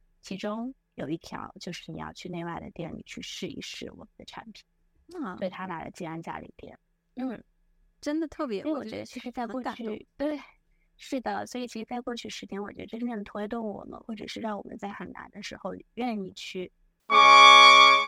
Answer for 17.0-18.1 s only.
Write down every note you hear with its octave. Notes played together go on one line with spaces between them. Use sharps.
G#3 C#4 C#6 D6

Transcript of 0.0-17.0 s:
其中有一条就是你要去内外的店里去试一试我们的产品。啊，对他来了静安家里店，嗯，真的特别，因为我觉得其实在过去，对，是的，所以其实在过去十年，我觉得真正推动我们，或者是让我们在很难的时候愿意去